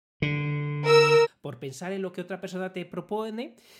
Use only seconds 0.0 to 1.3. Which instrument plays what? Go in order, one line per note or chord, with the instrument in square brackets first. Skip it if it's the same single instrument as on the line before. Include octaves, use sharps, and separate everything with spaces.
[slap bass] D3
[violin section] A#4 E6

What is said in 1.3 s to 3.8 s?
por pensar en lo que otra persona te propone,